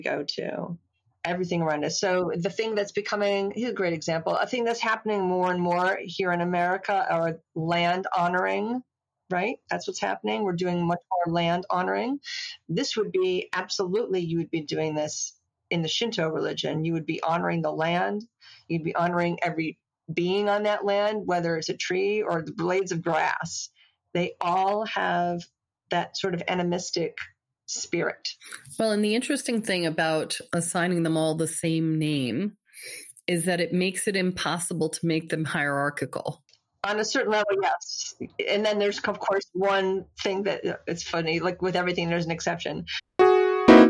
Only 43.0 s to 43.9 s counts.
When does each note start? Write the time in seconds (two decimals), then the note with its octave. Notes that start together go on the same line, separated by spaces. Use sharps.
43.19 F#4 G#4
43.68 A#3 C4 D#4 E4 F#4 B4